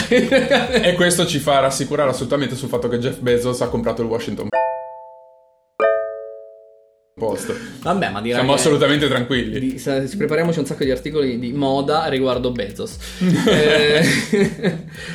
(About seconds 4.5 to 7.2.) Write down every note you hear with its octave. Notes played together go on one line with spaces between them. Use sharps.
C5 E5 A5
A4 C#5 E5